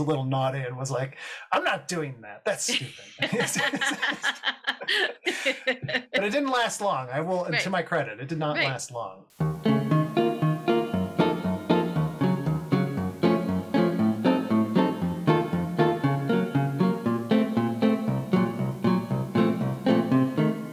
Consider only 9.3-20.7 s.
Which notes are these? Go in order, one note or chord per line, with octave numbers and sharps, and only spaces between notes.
D#2
C#3 A3
D#3
A#3 F4
D#3
A#3 F4
F#2
F3 A#3 D#4 A4
F#2
F3 A#3 D#4 A4
D#2
C#3 F#3
D#2
C#3 F#3
F#2
F3 A3 C#4
F#2
F3 A3 C#4
A2
F#3 C4 D#4 A4
A2
F#3 C4 D#4 A4
F2
D#3 A#3 F4 A4
F2
D#3 A#3 F4 A4
C#3
F#3 A#3
C#3
F#3 A#3
A#2
A3 C4
A#2
A3 C4
C2
A#2 F#3
C2
A#2 F#3
C2
A#2 F3 A3 C4
C2
A#2 F3 A3 C4
C3
D#3 A3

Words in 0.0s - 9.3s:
little naughty and was like, I'm not doing that. That's stupid. but it didn't last long. I will, right. to my credit, it did not right. last long.